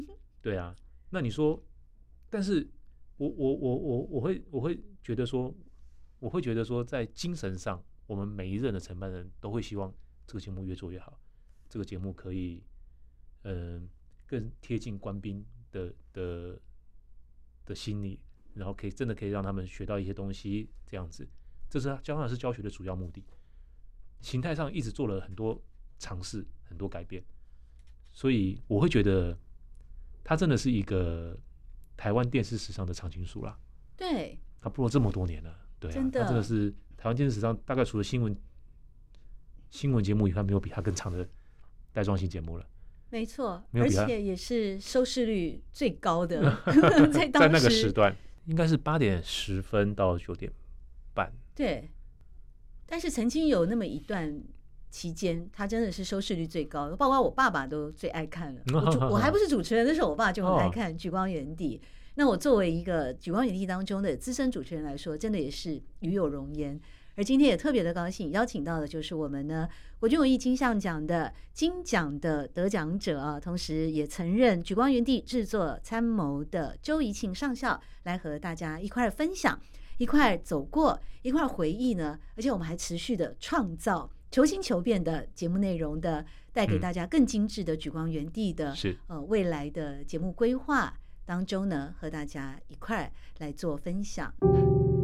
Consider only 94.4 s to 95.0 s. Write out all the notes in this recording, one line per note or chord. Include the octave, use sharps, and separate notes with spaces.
E1 D2 D3 F#3 G4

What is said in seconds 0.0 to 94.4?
对啊，那你说，但是我我我我我会我会觉得说，我会觉得说，在精神上，我们每一任的承办人都会希望这个节目越做越好，这个节目可以嗯、更贴近官兵的的的心理，然后可以真的可以让他们学到一些东西，这样子，这是当然是教学的主要目的。形态上一直做了很多尝试，很多改变，所以我会觉得它真的是一个台湾电视史上的常青树啦。对，它播了这么多年了，对啊，真的，它真的是台湾电视史上大概除了新闻新闻节目以外，没有比它更长的带状性节目了。没错，而且也是收视率最高的，在在那个时段，应该是八点十分到九点半。对。但是曾经有那么一段期间，他真的是收视率最高，包括我爸爸都最爱看了。我我还不是主持人，那时候我爸就很爱看《举光原地》。那我作为一个《举光原地》当中的资深主持人来说，真的也是与有荣焉。而今天也特别的高兴，邀请到的就是我们呢国军文艺金像奖的金奖的得奖者啊，同时也曾任《举光原地》制作参谋的周怡庆上校，来和大家一块儿分享。一块走过，一块回忆呢，而且我们还持续的创造求新求变的节目内容的，带给大家更精致的举光原地的，是呃未来的节目规划当中呢，和大家一块来做分享。